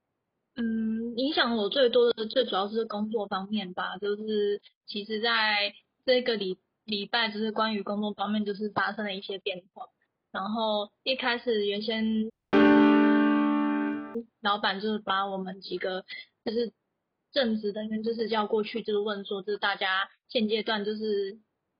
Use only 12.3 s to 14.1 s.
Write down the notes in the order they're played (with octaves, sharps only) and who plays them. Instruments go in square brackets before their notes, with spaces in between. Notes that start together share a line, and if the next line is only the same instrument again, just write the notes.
[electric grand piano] A3 D4 G4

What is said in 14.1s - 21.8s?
老板就是把我们几个就是。正职人就是叫过去，就是问说，就是大家现阶段就是